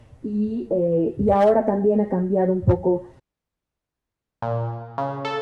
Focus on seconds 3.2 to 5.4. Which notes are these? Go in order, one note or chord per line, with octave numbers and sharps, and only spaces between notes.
A#2
C#3
A4